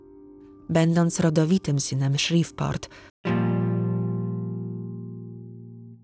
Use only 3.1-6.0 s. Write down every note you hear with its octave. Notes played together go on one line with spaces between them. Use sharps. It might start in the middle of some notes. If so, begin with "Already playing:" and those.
A#2 F3 G3